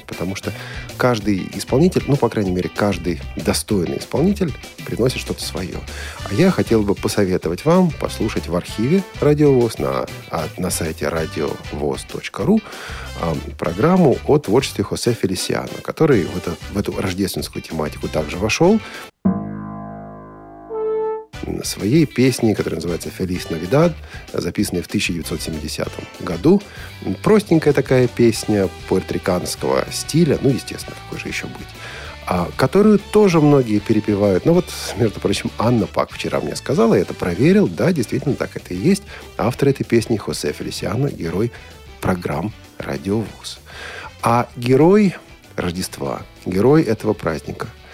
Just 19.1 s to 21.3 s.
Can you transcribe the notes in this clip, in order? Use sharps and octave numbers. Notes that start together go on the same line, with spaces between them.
G#1
A4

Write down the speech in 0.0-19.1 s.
потому что каждый исполнитель, ну, по крайней мере, каждый достойный исполнитель приносит что-то свое. А я хотел бы посоветовать вам послушать в архиве Радио ВОЗ на, а, на сайте radiovoz.ru э, программу о творчестве Хосе Фелисиано, который в, это, в эту рождественскую тематику также вошел